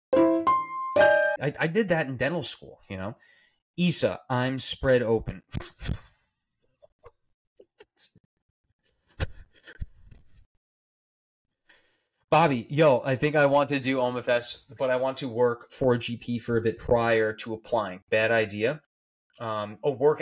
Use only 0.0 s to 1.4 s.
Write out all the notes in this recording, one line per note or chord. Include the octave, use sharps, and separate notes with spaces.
E4 C5
C6
D5 D#5 G#5 G6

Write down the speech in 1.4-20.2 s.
I, I did that in dental school. You know, Isa, I'm spread open. Bobby, yo, I think I want to do OMFS, but I want to work for a GP for a bit prior to applying. Bad idea um, or work